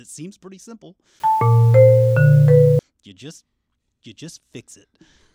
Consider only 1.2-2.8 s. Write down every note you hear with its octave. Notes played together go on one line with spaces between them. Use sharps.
A5
A#2
C5
D3
B4